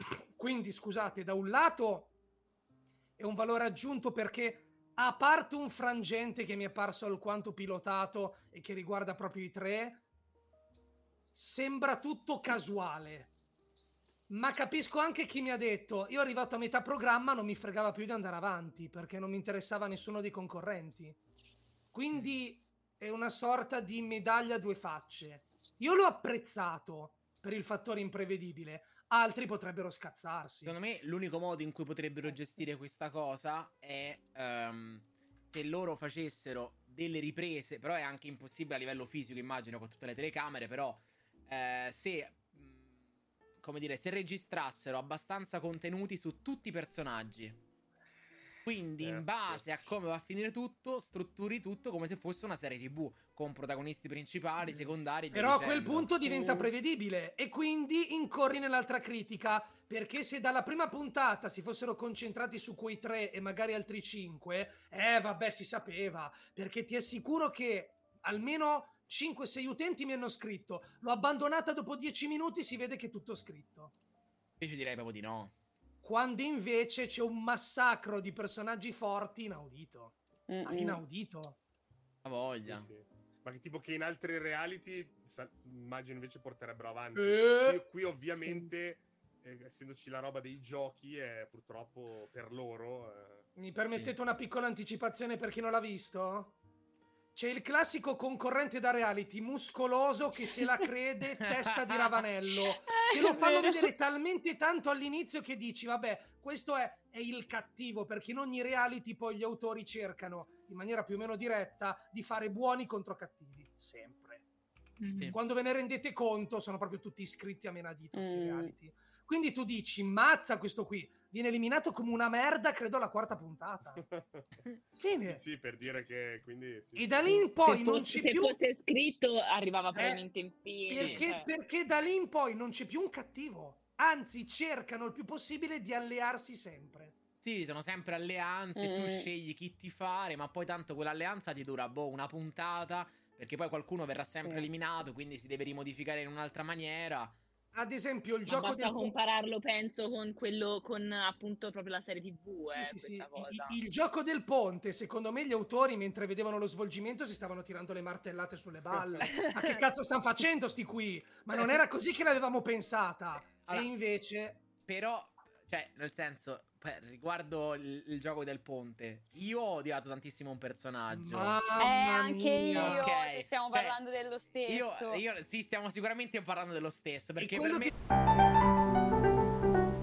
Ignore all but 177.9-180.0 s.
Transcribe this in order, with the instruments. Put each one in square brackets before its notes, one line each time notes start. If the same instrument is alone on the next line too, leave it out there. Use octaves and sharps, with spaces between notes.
[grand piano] C2 [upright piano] G5
[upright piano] A5
[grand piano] G3 [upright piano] G5
[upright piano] A5
A5
[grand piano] G3 [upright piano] B5
[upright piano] A5
[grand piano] B2
[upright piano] F#5
[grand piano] C2 [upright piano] A4
[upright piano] G4
[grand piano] G3 [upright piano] A4
[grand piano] C2 [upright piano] G4
[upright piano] F#4
[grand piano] G3